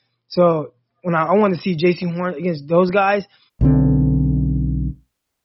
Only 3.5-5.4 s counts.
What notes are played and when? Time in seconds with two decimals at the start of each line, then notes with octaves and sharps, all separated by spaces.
3.61 B1 D3 C4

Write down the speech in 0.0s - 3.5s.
So when I, I want to see Jaycee Horn against those guys,